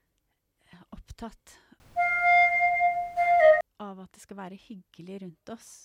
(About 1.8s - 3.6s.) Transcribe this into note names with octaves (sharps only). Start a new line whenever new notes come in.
F5
F5
D#5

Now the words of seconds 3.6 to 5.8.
av at det skal være hyggelig rundt oss,